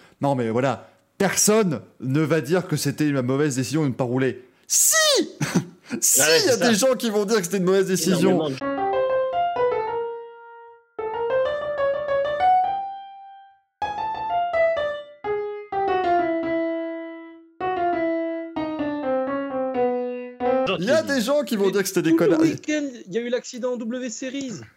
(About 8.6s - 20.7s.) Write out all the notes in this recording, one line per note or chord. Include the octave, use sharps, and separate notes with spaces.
C#4
G4
C5
C5
F5
B4
A4
A#4
A4
A#4
C5
D5
D5
C#5
D5
C#5
D5
F#5
G5
G#5
A5
A5
F5
E5
D5
G#4
G4
F#4
F4
E4
E4
F#4
F4
E4
D#4
D4
C4
C#4
C4
B3
B3
C4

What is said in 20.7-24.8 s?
Il y a des gens qui vont Mais dire que c'était des connards. il y a eu l'accident en W Series.